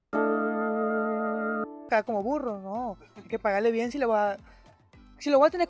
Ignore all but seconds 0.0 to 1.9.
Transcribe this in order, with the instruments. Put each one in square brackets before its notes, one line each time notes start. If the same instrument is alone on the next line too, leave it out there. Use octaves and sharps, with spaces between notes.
[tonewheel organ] A3 D#5 F5 [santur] D4 E4 A4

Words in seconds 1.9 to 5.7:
quedar como burro, no. Hay que pagarle bien si le va a... Si lo voy a tener